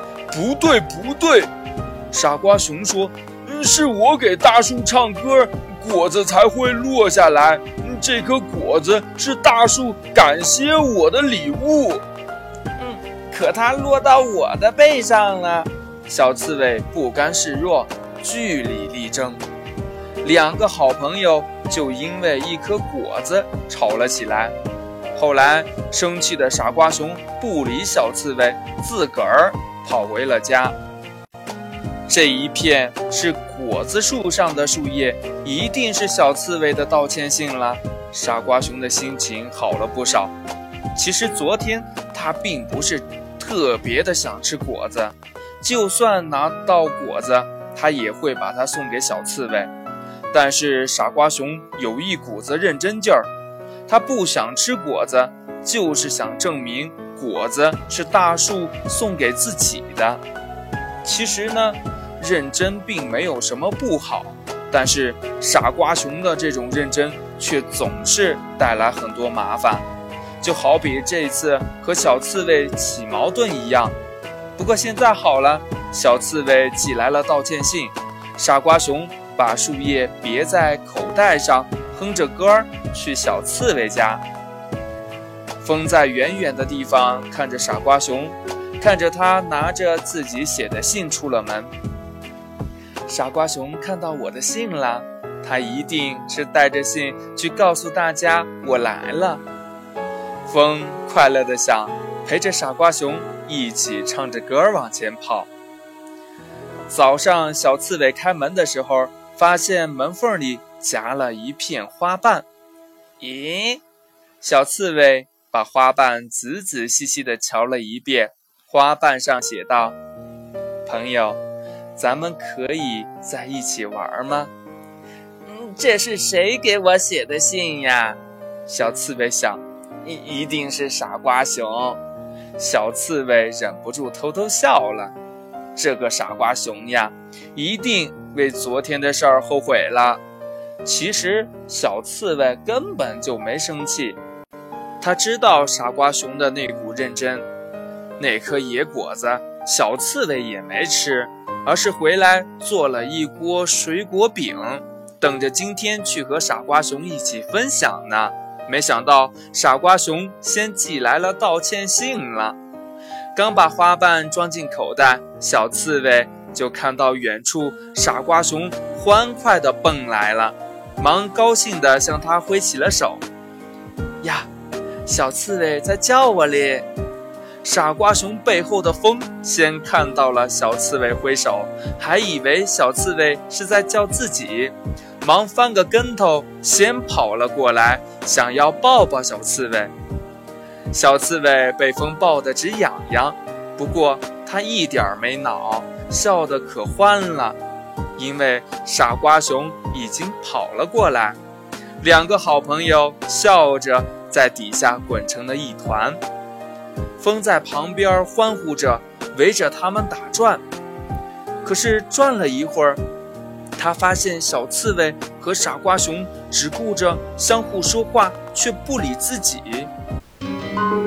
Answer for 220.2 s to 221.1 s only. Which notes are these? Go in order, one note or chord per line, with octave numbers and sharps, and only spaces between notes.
G3 C#4
D#3 G3
G#4 C6 F#6
G#3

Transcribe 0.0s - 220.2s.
：“不对，不对！”傻瓜熊说：“是我给大树唱歌，果子才会落下来。这颗果子是大树感谢我的礼物。”嗯，可它落到我的背上了。小刺猬不甘示弱，据理力争。两个好朋友就因为一颗果子吵了起来。后来，生气的傻瓜熊不理小刺猬，自个儿跑回了家。这一片是果子树上的树叶，一定是小刺猬的道歉信了。傻瓜熊的心情好了不少。其实昨天他并不是特别的想吃果子，就算拿到果子，他也会把它送给小刺猬。但是傻瓜熊有一股子认真劲儿。他不想吃果子，就是想证明果子是大树送给自己的。其实呢，认真并没有什么不好，但是傻瓜熊的这种认真却总是带来很多麻烦，就好比这次和小刺猬起矛盾一样。不过现在好了，小刺猬寄来了道歉信，傻瓜熊把树叶别在口袋上。哼着歌儿去小刺猬家。风在远远的地方看着傻瓜熊，看着他拿着自己写的信出了门。傻瓜熊看到我的信了，他一定是带着信去告诉大家我来了。风快乐的想，陪着傻瓜熊一起唱着歌往前跑。早上小刺猬开门的时候，发现门缝里。夹了一片花瓣，咦？小刺猬把花瓣仔仔细细地瞧了一遍，花瓣上写道：“朋友，咱们可以在一起玩吗？”嗯，这是谁给我写的信呀？小刺猬想，一一定是傻瓜熊。小刺猬忍不住偷偷笑了。这个傻瓜熊呀，一定为昨天的事儿后悔了。其实小刺猬根本就没生气，他知道傻瓜熊的那股认真。那颗野果子，小刺猬也没吃，而是回来做了一锅水果饼，等着今天去和傻瓜熊一起分享呢。没想到傻瓜熊先寄来了道歉信了。刚把花瓣装进口袋，小刺猬就看到远处傻瓜熊欢快地蹦来了，忙高兴地向他挥起了手。呀，小刺猬在叫我哩！傻瓜熊背后的风先看到了小刺猬挥手，还以为小刺猬是在叫自己，忙翻个跟头，先跑了过来，想要抱抱小刺猬。小刺猬被风抱得直痒痒，不过它一点儿没恼，笑得可欢了，因为傻瓜熊已经跑了过来，两个好朋友笑着在底下滚成了一团。风在旁边欢呼着，围着他们打转。可是转了一会儿，他发现小刺猬和傻瓜熊只顾着相互说话，却不理自己。